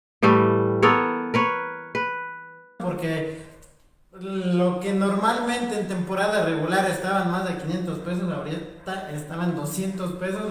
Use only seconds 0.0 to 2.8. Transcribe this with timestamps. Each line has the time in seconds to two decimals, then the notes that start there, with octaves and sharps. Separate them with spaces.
0.23 A2 E3 G3 A3
0.82 B3 A4 A#4 C#5
1.34 A#4 B4 C#5
1.95 B4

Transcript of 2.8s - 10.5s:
porque lo que normalmente en temporada regular estaban más de 500 pesos, ahorita estaban 200 pesos,